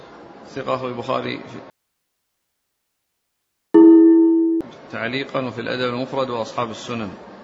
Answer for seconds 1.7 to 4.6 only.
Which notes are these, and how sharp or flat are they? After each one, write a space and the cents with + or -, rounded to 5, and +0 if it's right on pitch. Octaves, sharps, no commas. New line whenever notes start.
E4 +0 G#4 +0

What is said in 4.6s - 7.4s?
تعليقا وفي الأدب المفرد وأصحاب السنن.